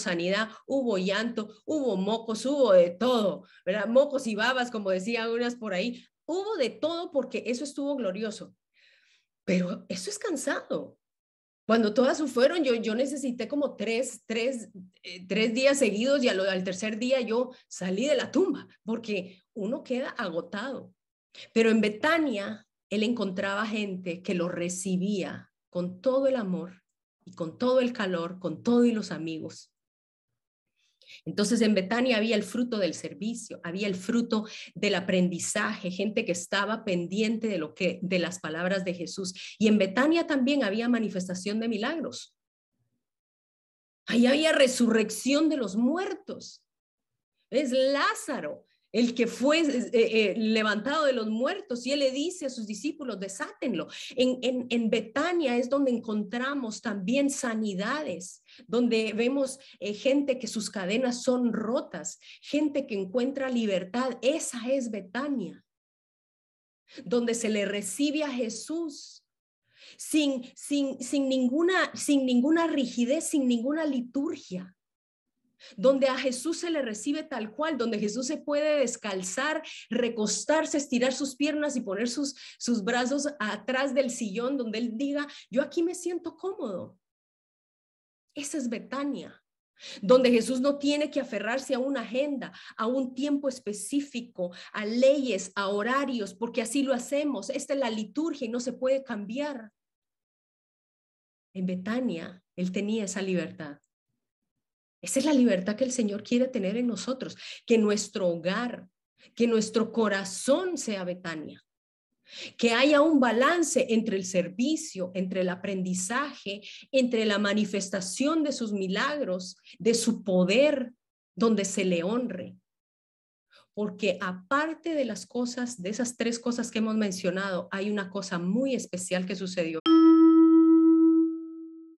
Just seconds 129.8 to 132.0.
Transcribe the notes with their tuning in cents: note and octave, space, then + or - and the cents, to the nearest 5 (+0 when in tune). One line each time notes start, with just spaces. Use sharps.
E4 -25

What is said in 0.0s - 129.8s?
sanidad, hubo llanto, hubo mocos, hubo de todo, ¿verdad? Mocos y babas, como decían unas por ahí. Hubo de todo porque eso estuvo glorioso. Pero eso es cansado. Cuando todas fueron, yo, yo necesité como tres, tres, eh, tres días seguidos y al, al tercer día yo salí de la tumba porque uno queda agotado. Pero en Betania, él encontraba gente que lo recibía con todo el amor y con todo el calor, con todos los amigos. Entonces en Betania había el fruto del servicio, había el fruto del aprendizaje, gente que estaba pendiente de lo que de las palabras de Jesús. Y en Betania también había manifestación de milagros. Ahí había resurrección de los muertos. Es Lázaro, el que fue eh, eh, levantado de los muertos, y él le dice a sus discípulos, desátenlo. En, en, Betania es donde encontramos también sanidades, donde vemos eh, gente que sus cadenas son rotas, gente que encuentra libertad. Esa es Betania, donde se le recibe a Jesús sin, sin, sin, ninguna, sin ninguna rigidez, sin ninguna liturgia donde a Jesús se le recibe tal cual, donde Jesús se puede descalzar, recostarse, estirar sus piernas y poner sus, sus brazos atrás del sillón, donde Él diga, yo aquí me siento cómodo. Esa es Betania, donde Jesús no tiene que aferrarse a una agenda, a un tiempo específico, a leyes, a horarios, porque así lo hacemos. Esta es la liturgia y no se puede cambiar. En Betania, Él tenía esa libertad. Esa es la libertad que el Señor quiere tener en nosotros, que nuestro hogar, que nuestro corazón sea Betania, que haya un balance entre el servicio, entre el aprendizaje, entre la manifestación de sus milagros, de su poder, donde se le honre porque aparte de las cosas, de esas tres cosas que hemos mencionado, hay una cosa muy especial que sucedió